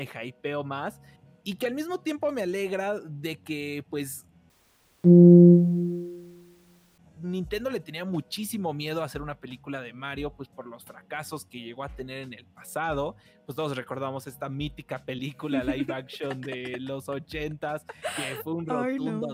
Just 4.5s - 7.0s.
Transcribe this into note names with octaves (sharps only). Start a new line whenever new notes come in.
F3